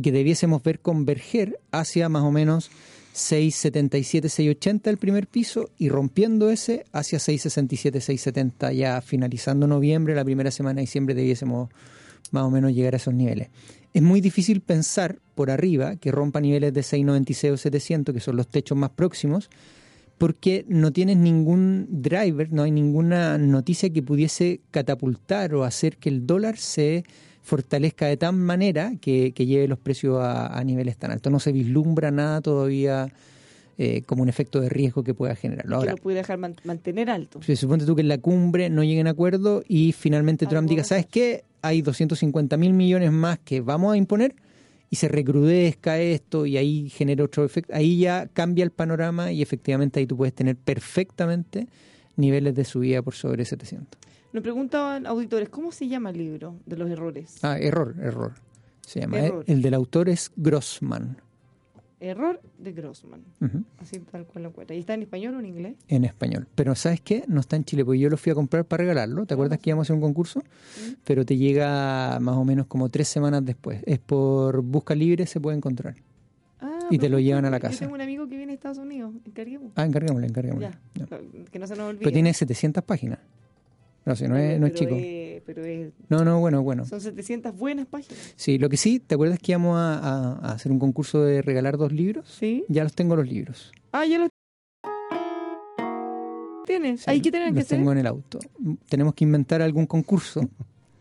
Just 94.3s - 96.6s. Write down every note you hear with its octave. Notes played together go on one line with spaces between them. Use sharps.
G#4 A#5
E4 F4
A#3 E4 F#4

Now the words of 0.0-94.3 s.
que debiésemos ver converger hacia más o menos 677, 680 el primer piso y rompiendo ese hacia 667, 670 ya finalizando noviembre, la primera semana de diciembre debiésemos más o menos llegar a esos niveles. Es muy difícil pensar por arriba que rompa niveles de 696 o 700, que son los techos más próximos, porque no tienes ningún driver, no hay ninguna noticia que pudiese catapultar o hacer que el dólar se fortalezca de tal manera que, lleve los precios a, niveles tan altos. No se vislumbra nada todavía eh, como un efecto de riesgo que pueda generar. Ahora, que lo puede dejar mantener alto. Se supone tú que en la cumbre no lleguen a acuerdo y finalmente Trump diga, ¿sabes qué? Hay 250 mil millones más que vamos a imponer y se recrudezca esto y ahí genera otro efecto. Ahí ya cambia el panorama y efectivamente ahí tú puedes tener perfectamente niveles de subida por sobre 700. Me preguntaban auditores, ¿cómo se llama el libro de los errores? Ah, error, error. Se llama. El del autor es Grossman. Error de Grossman. Así tal cual lo encuentra. ¿Y está en español o en inglés? En español. Pero ¿sabes qué? No está en Chile, porque yo lo fui a comprar para regalarlo. ¿Te acuerdas que íbamos a hacer un concurso? Pero te llega más o menos como tres semanas después. Es por Busca Libre, se puede encontrar. Ah, y te lo llevan a la casa. Yo tengo un amigo que viene a Estados Unidos. Encarguemos. Ah, encarguémosle, encarguémosle. Ya. Que no se nos olvide. Pero tiene 700 páginas. No, sí, no es, no es chico. Pero es, no, no, bueno, bueno. Son 700 buenas páginas. Sí, lo que sí, ¿te acuerdas que íbamos a, hacer un concurso de regalar dos libros? Sí. Ya los tengo los libros. Ah, ya los